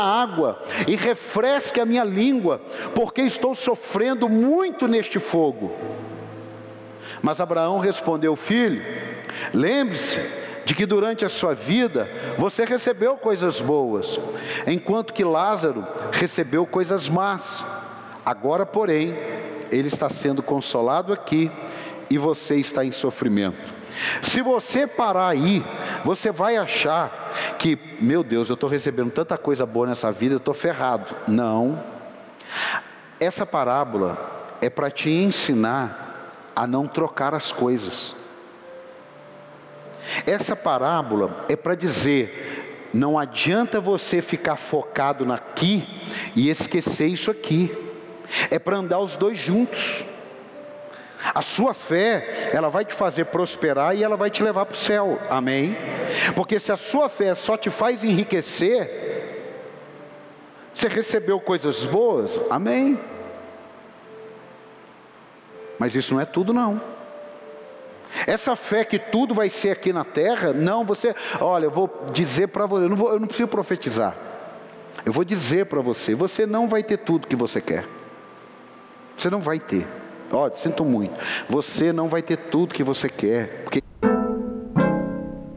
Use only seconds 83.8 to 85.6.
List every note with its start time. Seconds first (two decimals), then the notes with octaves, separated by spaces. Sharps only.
84.03 G#3 A3 B3 A4
84.76 D#3 F#3 A3 C#4 D#4 C5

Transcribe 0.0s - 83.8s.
água e refresque a minha língua, porque estou sofrendo muito neste fogo. Mas Abraão respondeu: Filho, lembre-se de que durante a sua vida você recebeu coisas boas, enquanto que Lázaro recebeu coisas más. Agora, porém, ele está sendo consolado aqui e você está em sofrimento. Se você parar aí, você vai achar que, meu Deus, eu estou recebendo tanta coisa boa nessa vida, eu estou ferrado. Não. Essa parábola é para te ensinar a não trocar as coisas. Essa parábola é para dizer: não adianta você ficar focado naqui e esquecer isso aqui. É para andar os dois juntos. A sua fé, ela vai te fazer prosperar e ela vai te levar para o céu. Amém? Porque se a sua fé só te faz enriquecer, você recebeu coisas boas, amém. Mas isso não é tudo não. Essa fé que tudo vai ser aqui na terra, não, você, olha, eu vou dizer para você, eu não, vou, eu não preciso profetizar. Eu vou dizer para você, você não vai ter tudo que você quer. Você não vai ter. Olha, sinto muito. Você não vai ter tudo que você quer, porque